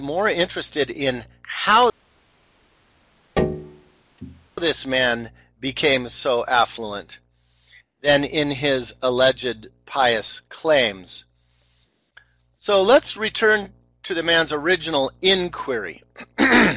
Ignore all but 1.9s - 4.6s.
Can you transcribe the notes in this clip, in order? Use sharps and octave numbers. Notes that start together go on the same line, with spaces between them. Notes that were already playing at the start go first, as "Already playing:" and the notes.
D2 D#3 G#3 A3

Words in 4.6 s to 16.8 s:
this man became so affluent than in his alleged pious claims. So let's return to the man's original inquiry.